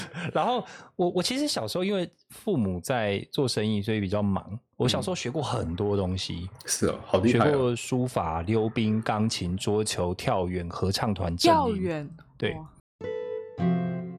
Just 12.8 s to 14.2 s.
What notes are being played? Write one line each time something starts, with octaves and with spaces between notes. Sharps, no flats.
A4 B4
C3 F3 C4 F#4 E5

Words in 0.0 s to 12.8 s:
然后我我其实小时候因为父母在做生意，所以比较忙。我小时候学过很多东西，是哦，好厉学害哦。过书法、溜冰、钢琴、桌球、跳远、合唱团。跳远，对